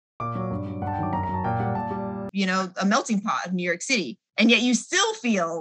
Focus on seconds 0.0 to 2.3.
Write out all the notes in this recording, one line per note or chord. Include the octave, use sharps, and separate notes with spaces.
A#2 D6
F#3
G2
F#3
G2 F#5
A5
G5
D#3 F#3 D6
F#2 A#5
A#5
F#3 A5
A#2 G5
G3 F#5
A#2 A5
G3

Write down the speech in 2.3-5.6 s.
you know a melting pot of new york city and yet you still feel